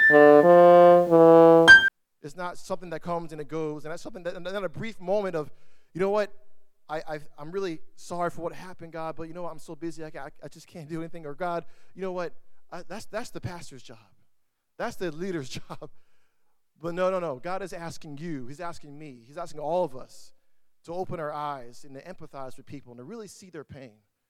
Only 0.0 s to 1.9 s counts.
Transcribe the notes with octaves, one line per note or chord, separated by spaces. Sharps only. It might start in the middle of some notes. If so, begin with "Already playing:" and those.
Already playing: A6
D3
F3
E3
G6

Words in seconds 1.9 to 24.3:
It's not something that comes and it goes, and that's something that, then a brief moment of, you know what, I, I, am really sorry for what happened, God, but you know what, I'm so busy, I, I, I just can't do anything. Or God, you know what, I, that's, that's the pastor's job. That's the leader's job. But no, no, no. God is asking you, He's asking me, He's asking all of us to open our eyes and to empathize with people and to really see their pain,